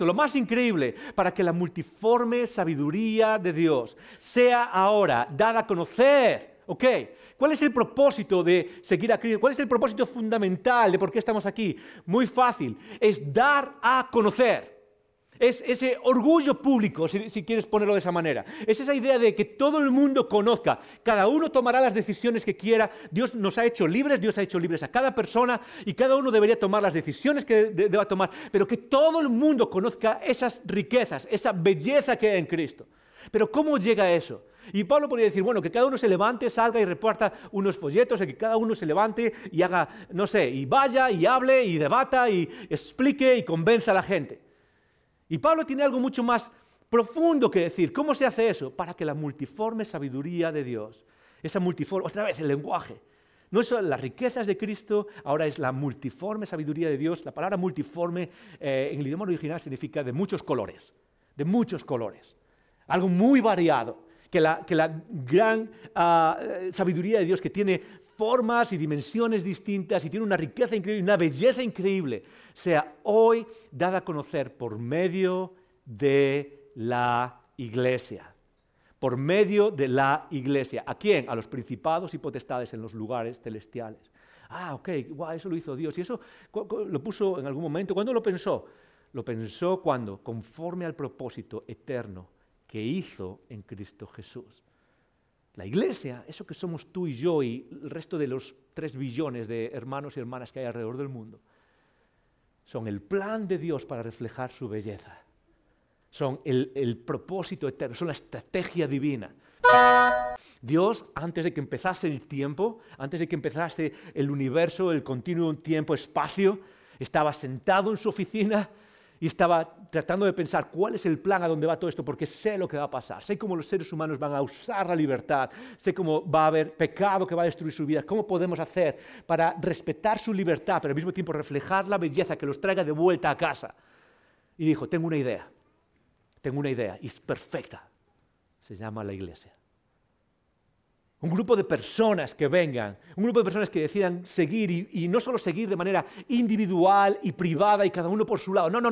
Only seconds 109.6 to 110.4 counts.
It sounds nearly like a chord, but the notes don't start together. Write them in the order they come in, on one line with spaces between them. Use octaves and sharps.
B4 D#5 B3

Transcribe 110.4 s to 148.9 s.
Dios, antes de que empezase el tiempo, antes de que empezase el universo, el continuo tiempo-espacio, estaba sentado en su oficina y estaba tratando de pensar cuál es el plan a dónde va todo esto, porque sé lo que va a pasar, sé cómo los seres humanos van a usar la libertad, sé cómo va a haber pecado que va a destruir su vida, cómo podemos hacer para respetar su libertad, pero al mismo tiempo reflejar la belleza que los traiga de vuelta a casa. Y dijo, tengo una idea, tengo una idea, y es perfecta, se llama la iglesia. Un grupo de personas que vengan, un grupo de personas que decidan seguir y, no solo seguir de manera individual y privada y cada uno por su lado, no, no,